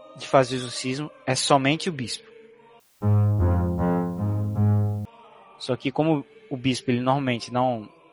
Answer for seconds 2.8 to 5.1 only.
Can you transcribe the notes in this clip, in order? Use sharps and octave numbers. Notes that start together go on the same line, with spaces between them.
G#2
F2
F2
G#2
G#2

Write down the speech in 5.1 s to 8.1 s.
Só que como o bispo ele normalmente não